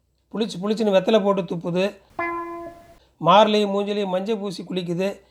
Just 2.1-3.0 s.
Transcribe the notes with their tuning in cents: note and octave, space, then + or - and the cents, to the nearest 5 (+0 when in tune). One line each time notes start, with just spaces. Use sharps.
F4 -45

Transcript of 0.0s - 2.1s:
புளிச்சு புளிச்சுன்னு வெத்தலை போட்டு துப்புது